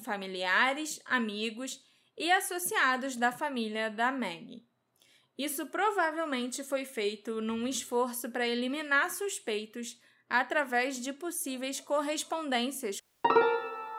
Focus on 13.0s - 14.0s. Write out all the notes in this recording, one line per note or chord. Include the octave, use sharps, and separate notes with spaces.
A#5
E6
A#4
A5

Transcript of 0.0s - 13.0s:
familiares, amigos e associados da família da Meg. Isso provavelmente foi feito num esforço para eliminar suspeitos através de possíveis correspondências